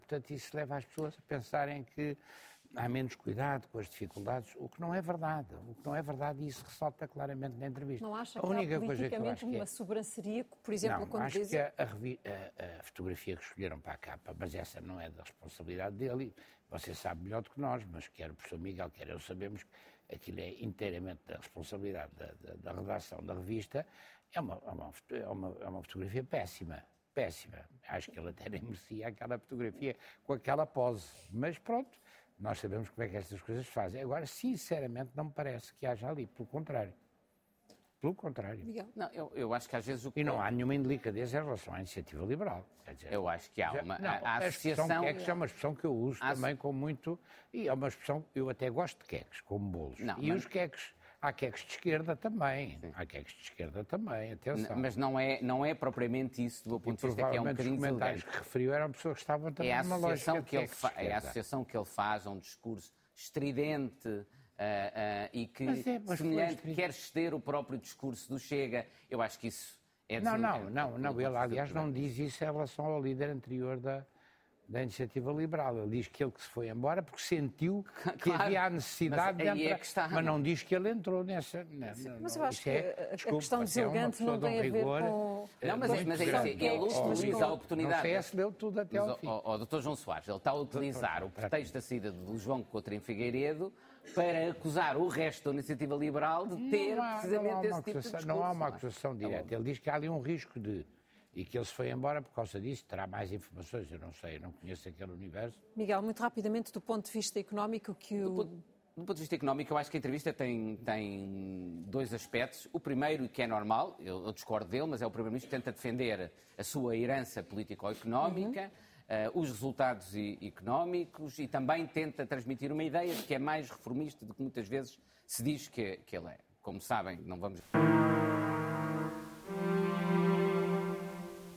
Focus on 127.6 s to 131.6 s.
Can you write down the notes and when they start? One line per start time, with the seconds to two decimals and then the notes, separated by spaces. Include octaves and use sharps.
127.74 A2 D#3 E3 D#4 E4
129.47 F3 G3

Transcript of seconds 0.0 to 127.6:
E, portanto, isso leva as pessoas a pensarem que há menos cuidado com as dificuldades, o que não é verdade. O que não é verdade e isso ressalta claramente na entrevista. Não acha que a única há politicamente que uma é... sobranceria, por exemplo, não, quando acho diz... que a, a, a, fotografia que escolheram para a capa, mas essa não é da responsabilidade dele, você sabe melhor do que nós, mas quer o professor Miguel, quer eu, sabemos que aquilo é inteiramente da responsabilidade da, da, da redação da revista, é uma, é uma, é uma, é uma fotografia péssima péssima. Acho que ele até nem merecia aquela fotografia com aquela pose. Mas pronto, nós sabemos como é que estas coisas se fazem. Agora, sinceramente, não me parece que haja ali, pelo contrário. Pelo contrário. Miguel. Não, eu, eu acho que às vezes o E não há nenhuma indelicadeza em relação à iniciativa liberal. Dizer, eu acho que há uma. Não, a, a, associação. Queques é uma expressão que eu uso também com muito. E é uma expressão. Eu até gosto de queques, como bolos. Não, e mas... os queques Há queques de esquerda também. Sim. Há queques de esquerda também, atenção. Mas não é, não é propriamente isso do meu ponto de vista que é um bocadinho os comentários que referiu eram pessoas que estavam também é numa lógica que ele É a associação que ele faz a um discurso estridente uh, uh, e que, mas é, mas semelhante, quer ceder o próprio discurso do Chega. Eu acho que isso é... Não, não, não, não. Ele, aliás, não diz isso em relação ao líder anterior da da iniciativa liberal. Ele diz que ele que se foi embora porque sentiu que claro, havia a necessidade de é entrar. É está... Mas não diz que ele entrou nessa. mas eu acho que é, a questão deselegante é não tem a ver com. Não, mas, mas é isso. Ele utiliza a oportunidade. O PS leu tudo até ao fim. O, Dr. João Soares, ele está a utilizar o pretexto da saída do João Coutinho Figueiredo para acusar o resto da iniciativa liberal de ter há, precisamente esse tipo de discurso. Não há uma acusação direta. Ele diz que há ali um risco de e que ele se foi embora por causa disso. Terá mais informações, eu não sei, eu não conheço aquele universo. Miguel, muito rapidamente, do ponto de vista económico, que o. Do ponto, do ponto de vista económico, eu acho que a entrevista tem, tem dois aspectos. O primeiro, que é normal, eu, eu discordo dele, mas é o Primeiro-Ministro que tenta defender a sua herança político-económica. Uhum. Uh, os resultados e, económicos e também tenta transmitir uma ideia de que é mais reformista do que muitas vezes se diz que, que ele é como sabem, não vamos